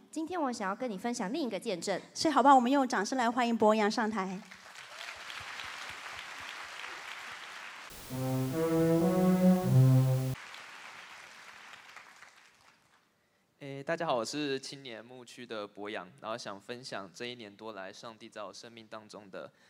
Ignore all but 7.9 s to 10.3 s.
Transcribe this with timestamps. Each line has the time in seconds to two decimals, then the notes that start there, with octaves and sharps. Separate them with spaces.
8.10 C3
8.53 E3
9.00 F#3
9.70 C3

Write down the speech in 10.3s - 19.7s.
大家好，我是青年牧区的博洋，然后想分享这一年多来上帝在我生命当中的